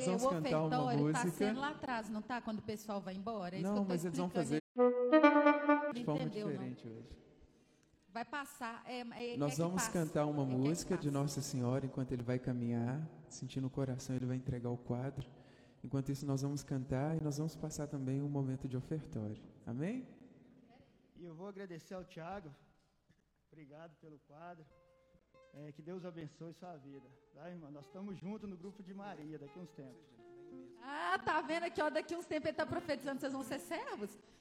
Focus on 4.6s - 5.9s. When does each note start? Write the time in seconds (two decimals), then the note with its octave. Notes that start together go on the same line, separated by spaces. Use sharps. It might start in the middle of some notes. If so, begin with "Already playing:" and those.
4.78 B3
5.12 D#4
5.23 D4
5.34 D4
5.45 D4
5.68 D4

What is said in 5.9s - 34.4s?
de forma entendeu, diferente não. hoje. Vai passar. É, é, Nós vamos cantar uma é música de Nossa Senhora enquanto ele vai caminhar, sentindo o coração, ele vai entregar o quadro. Enquanto isso, nós vamos cantar e nós vamos passar também um momento de ofertório. Amém? E eu vou agradecer ao Tiago Obrigado pelo quadro. É, que Deus abençoe sua vida. Tá, irmã? Nós estamos juntos no grupo de Maria daqui uns tempos. Ah, tá vendo aqui, ó, daqui uns tempos ele está profetizando, vocês vão ser servos?